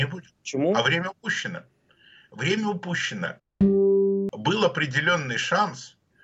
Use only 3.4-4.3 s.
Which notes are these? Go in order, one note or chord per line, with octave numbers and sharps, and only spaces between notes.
G3